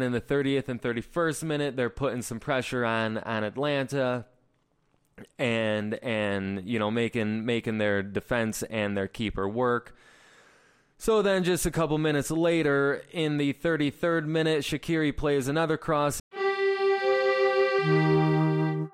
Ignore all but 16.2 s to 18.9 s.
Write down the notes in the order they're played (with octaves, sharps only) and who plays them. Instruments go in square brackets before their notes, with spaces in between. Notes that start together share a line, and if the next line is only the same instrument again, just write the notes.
[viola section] G4
[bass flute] C5
D#3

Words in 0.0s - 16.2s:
in the 30th and 31st minute, they're putting some pressure on, on Atlanta and and you know making making their defense and their keeper work. So then, just a couple minutes later, in the 33rd minute, Shaqiri plays another cross